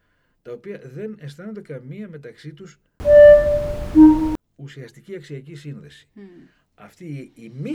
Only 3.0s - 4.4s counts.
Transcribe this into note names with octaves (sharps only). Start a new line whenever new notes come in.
D5
D#4